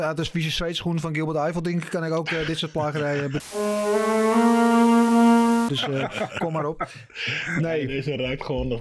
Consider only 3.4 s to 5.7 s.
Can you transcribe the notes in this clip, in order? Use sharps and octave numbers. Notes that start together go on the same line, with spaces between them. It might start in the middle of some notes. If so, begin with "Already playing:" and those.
G#3
A3
A#3
A#3